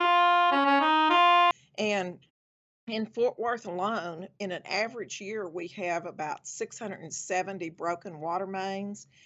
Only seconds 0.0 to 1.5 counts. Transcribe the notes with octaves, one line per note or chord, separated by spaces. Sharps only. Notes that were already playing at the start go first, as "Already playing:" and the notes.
Already playing: F4
C#4
C#4
D#4
F4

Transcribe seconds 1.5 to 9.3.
And in Fort Worth alone, in an average year, we have about 670 broken water mains.